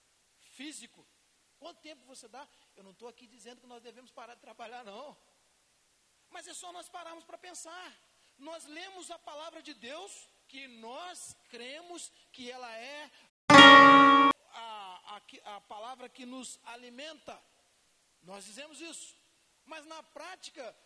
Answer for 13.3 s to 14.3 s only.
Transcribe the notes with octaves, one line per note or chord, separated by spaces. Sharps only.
C#4 D4 A#4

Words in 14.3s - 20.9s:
a, a, a palavra que nos alimenta. Nós dizemos isso. Mas na prática,